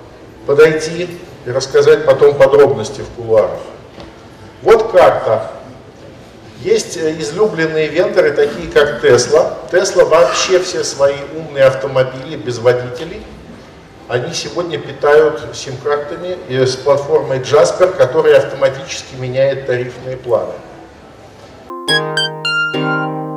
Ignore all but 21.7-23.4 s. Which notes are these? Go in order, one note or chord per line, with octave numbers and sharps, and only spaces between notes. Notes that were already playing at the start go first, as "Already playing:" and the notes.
Already playing: C4 F4 C5
D#3 G#3 D#4 A#4 G#6
G6
F6
D#3 G3 C4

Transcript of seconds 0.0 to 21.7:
подойти и рассказать потом подробности в кулуарах. Вот карта есть э, излюбленные вендоры, такие как Tesla. Tesla вообще все свои умные автомобили без водителей, они сегодня питают сим-картами с платформой Jasper, которая автоматически меняет тарифные планы.